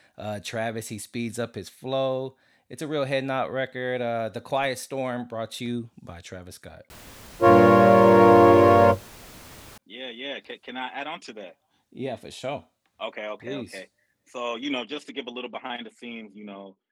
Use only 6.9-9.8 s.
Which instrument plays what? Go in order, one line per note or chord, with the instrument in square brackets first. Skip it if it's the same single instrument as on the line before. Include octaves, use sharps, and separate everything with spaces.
[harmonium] G2 A#2 F4 A#4 C#5